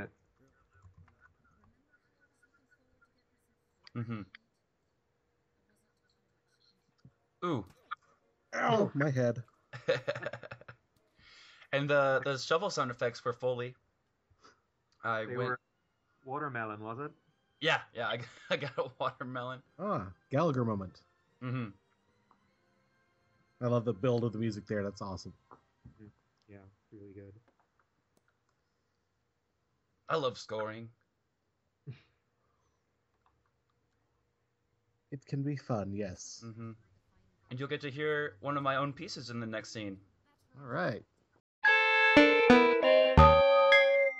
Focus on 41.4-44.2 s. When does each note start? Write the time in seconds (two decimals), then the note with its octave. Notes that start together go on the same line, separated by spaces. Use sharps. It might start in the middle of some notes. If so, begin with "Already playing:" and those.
41.65 A4 C5 G#6
42.17 D4 A#4 D7
42.50 B3 E4 B4
42.83 C4 C5 D#5 F7
43.17 D#2 C#5 G5 A5 D#6
43.72 G#6 C7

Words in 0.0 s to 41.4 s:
it? Mm-hmm. Ooh. Ow, my head. and the the shovel sound effects were fully. I They went. were watermelon, was it? Yeah, yeah. I, I got a watermelon. Ah, Gallagher moment. Mm-hmm. I love the build of the music there. That's awesome. Yeah, really good. I love scoring. It can be fun, yes. Mm-hmm. And you'll get to hear one of my own pieces in the next scene. All right.